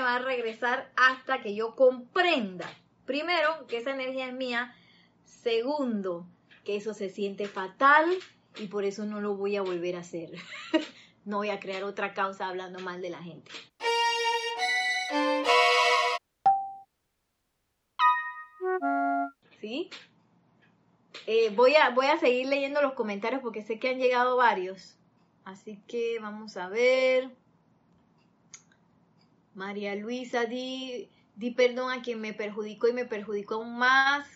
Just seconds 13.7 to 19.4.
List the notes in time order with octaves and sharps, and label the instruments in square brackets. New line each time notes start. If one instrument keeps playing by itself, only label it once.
[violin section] A#4 A#5
F#5 B6
D4 C5
B4 D#5 F5 B5 C#6 E6
[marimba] G5
[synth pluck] B5 D#6 A#6
[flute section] F#4
C#4 F5 F6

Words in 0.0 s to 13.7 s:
va a regresar hasta que yo comprenda primero que esa energía es mía segundo que eso se siente fatal y por eso no lo voy a volver a hacer. no voy a crear otra causa hablando mal de la gente,